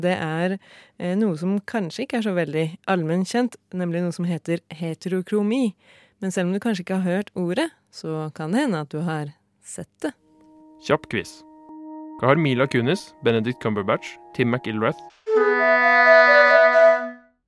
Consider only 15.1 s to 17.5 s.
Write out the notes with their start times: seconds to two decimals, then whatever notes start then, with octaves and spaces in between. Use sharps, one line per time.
15.27 A4
15.37 B3 G#4
15.59 E5
15.82 F5
16.05 E5
16.27 D5
16.45 D5
16.51 E5
16.73 E5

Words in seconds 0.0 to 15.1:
det er eh, noe som kanskje ikke er så veldig allmennkjent, nemlig noe som heter heterokromi. Men selv om du kanskje ikke har hørt ordet, så kan det hende at du har sett det. Kjapp quiz. Hva har Mila Kunis, Benedict Cumberbatch, Tim McIlrath,